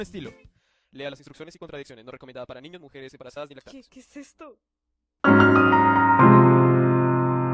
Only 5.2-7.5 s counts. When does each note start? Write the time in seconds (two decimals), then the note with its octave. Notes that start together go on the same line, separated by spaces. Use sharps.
5.24 G#2 F#3 C#4 F6
5.40 F6
5.56 D#6
5.72 A#5
5.96 A#5
6.19 C3 F3 G#3 C6